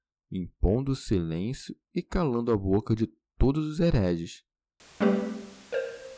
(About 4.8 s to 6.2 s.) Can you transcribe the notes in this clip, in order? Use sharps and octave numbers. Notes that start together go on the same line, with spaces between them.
G3 A3 C4 G4 B4
A#4 C5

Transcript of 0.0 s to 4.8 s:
impondo silêncio e calando a boca de todos os hereges.